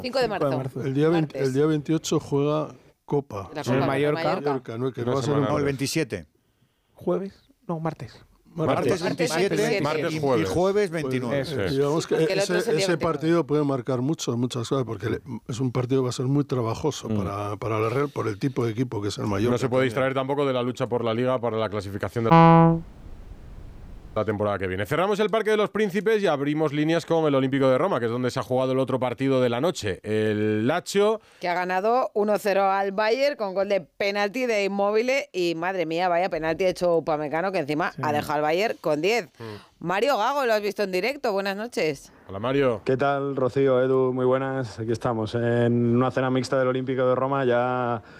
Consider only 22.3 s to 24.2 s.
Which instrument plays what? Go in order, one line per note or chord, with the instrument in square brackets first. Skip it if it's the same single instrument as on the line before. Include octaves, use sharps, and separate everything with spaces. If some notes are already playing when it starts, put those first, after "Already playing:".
Already playing: [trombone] E3